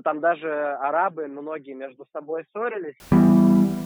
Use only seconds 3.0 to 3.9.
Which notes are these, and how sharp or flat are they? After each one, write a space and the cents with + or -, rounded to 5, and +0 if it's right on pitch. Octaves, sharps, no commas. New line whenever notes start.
E3 +10 G3 +0 B3 +0